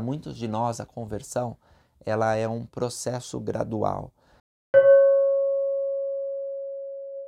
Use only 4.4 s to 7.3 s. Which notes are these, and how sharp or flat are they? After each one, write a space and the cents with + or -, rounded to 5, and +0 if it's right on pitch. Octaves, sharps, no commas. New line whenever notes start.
C#5 -15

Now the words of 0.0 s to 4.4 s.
muitos de nós, a conversão ela é um processo gradual